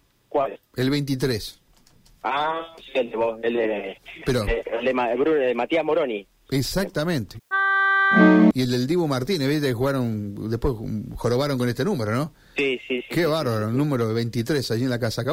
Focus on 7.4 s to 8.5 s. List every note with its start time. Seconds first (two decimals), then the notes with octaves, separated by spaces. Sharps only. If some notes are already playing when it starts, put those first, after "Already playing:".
7.52 G4
8.12 F#3 A3 D#4